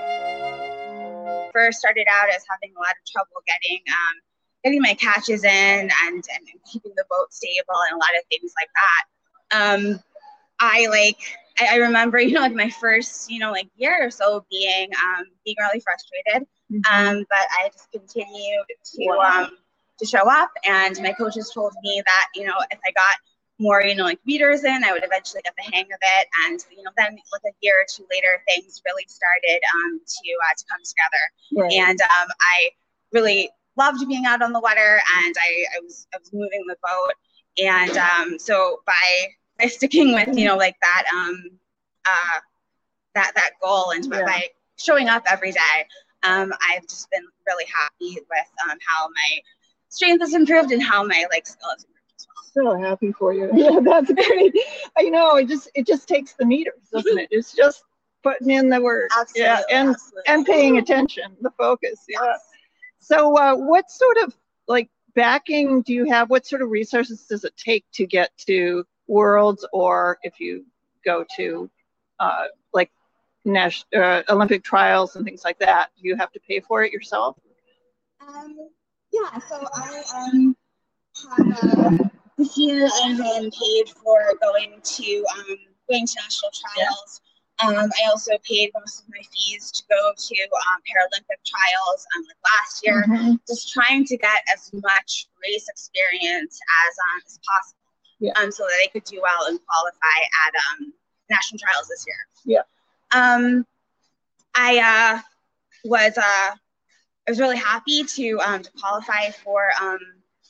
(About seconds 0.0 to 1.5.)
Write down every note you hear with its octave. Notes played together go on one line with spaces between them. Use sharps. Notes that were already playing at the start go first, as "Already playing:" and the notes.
Already playing: G#3 F5
C#2
C#3
C#3
G#3
F3
G#2 F5